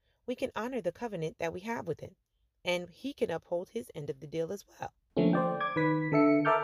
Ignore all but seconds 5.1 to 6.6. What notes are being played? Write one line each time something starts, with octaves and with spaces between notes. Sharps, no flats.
D3 F3 A3 A#3 C#4
C5 D5 G5
D6 G#6
D#3 B4 B6
D3 A4 E5 C#7
A#4 E5 A5 D6 F6 G6